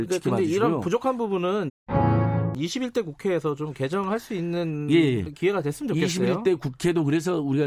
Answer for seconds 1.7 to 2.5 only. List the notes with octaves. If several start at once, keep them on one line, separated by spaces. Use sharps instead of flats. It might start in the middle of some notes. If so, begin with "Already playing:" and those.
E2 A2 C#3 F3 C#4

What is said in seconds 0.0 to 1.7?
근데, 지켜봐 주시고요. 이런 부족한 부분은